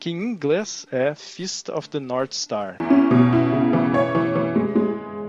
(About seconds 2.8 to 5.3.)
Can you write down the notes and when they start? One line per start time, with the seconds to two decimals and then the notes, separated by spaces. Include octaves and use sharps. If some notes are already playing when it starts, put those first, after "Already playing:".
Already playing: E2 E4
2.90 C#4
3.11 B2
3.33 E4
3.52 C#3
3.73 E3
3.94 C#5
4.15 E3
4.35 E3
4.56 G#3
4.75 G#3